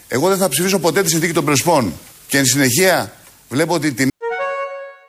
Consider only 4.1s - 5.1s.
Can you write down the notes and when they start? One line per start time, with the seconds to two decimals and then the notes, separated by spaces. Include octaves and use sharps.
4.22 A#4
4.31 F#5
4.39 C#5